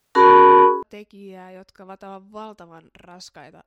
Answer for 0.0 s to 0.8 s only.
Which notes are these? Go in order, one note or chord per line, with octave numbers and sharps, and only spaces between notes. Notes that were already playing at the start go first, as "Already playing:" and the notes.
C#4 F#4 G#4 A#4 A5 B5